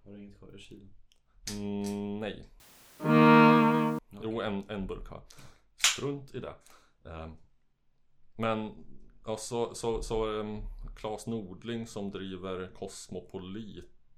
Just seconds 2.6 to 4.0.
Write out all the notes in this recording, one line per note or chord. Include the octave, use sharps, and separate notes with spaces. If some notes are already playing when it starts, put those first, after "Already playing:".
D#3 A#3